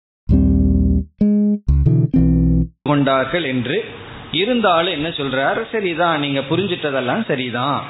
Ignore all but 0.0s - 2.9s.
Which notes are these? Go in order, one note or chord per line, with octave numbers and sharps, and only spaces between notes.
A#1 D#2 G3 C4
G#3
C#2
B2 D3 E3
B1 E3 C4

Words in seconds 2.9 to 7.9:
கொண்டார்கள் என்று. இருந்தாலும் என்ன சொல்றார் சரிதான் நீங்க புரிஞ்சிட்டதெல்லாம் சரிதான்